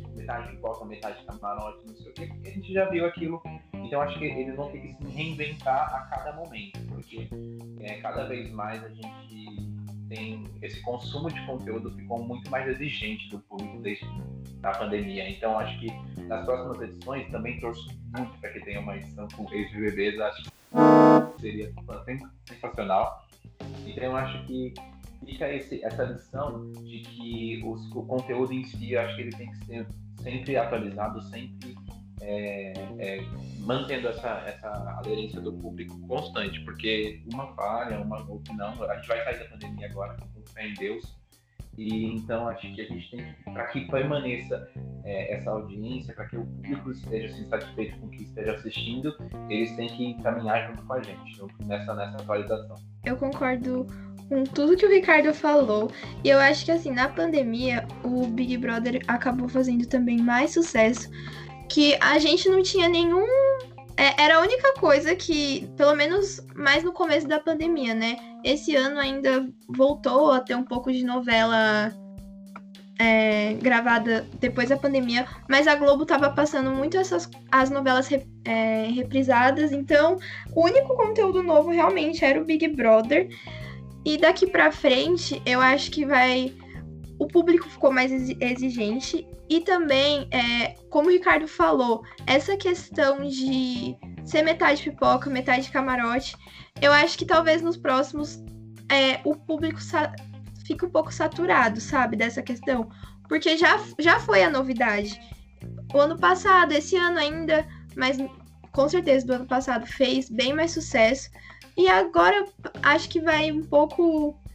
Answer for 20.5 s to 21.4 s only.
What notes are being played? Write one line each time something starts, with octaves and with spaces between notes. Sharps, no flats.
D#3 A3 B3